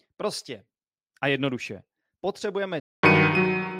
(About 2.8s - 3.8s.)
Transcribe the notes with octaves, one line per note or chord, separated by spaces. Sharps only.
G2 D#3 F#3 C#7 D#7
F#3 D#7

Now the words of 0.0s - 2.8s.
prostě a jednoduše. Potřebujeme